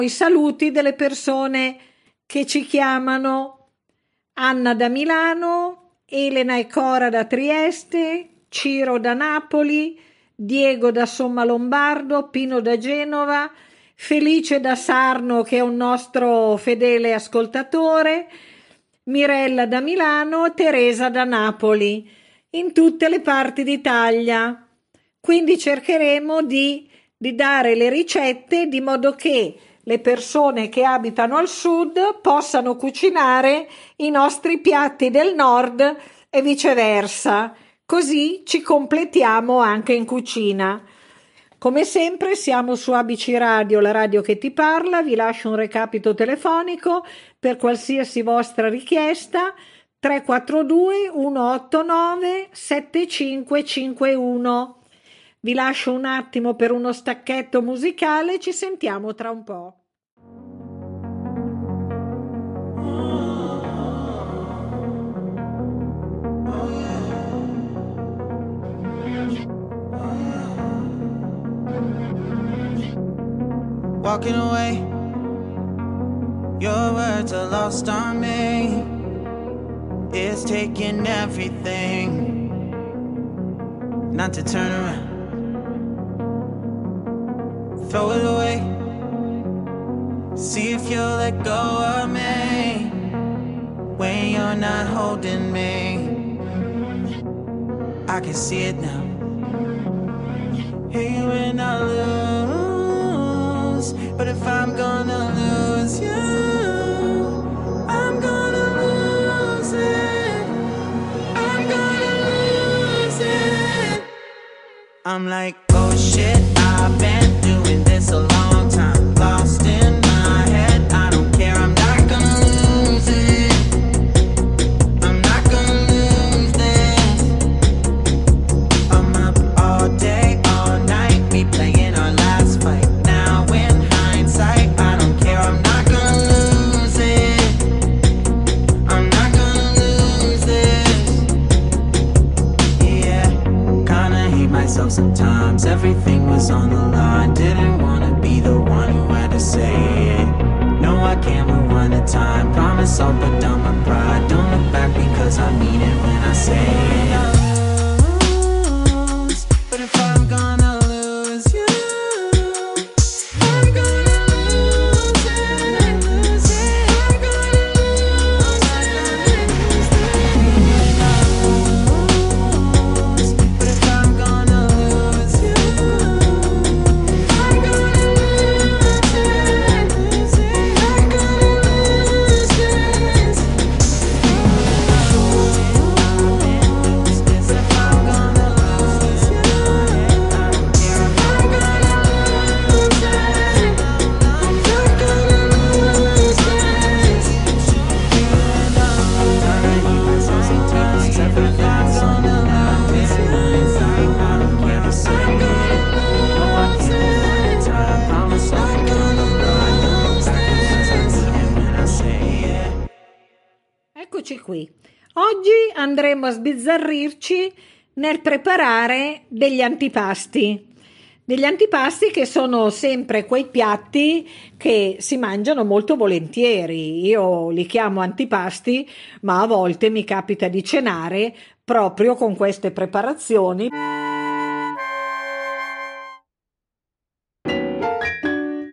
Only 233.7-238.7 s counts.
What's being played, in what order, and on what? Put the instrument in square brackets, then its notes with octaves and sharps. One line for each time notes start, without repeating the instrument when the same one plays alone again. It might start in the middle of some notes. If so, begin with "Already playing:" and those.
[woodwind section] D3 D4 B5
C#4 C#5 E5 G5 A5 C6
[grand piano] D#2 F#3 B3 C#4 B6 F7
A4 A#4 F5 A5
G#6 A#6 D7
D4 F#4 G#6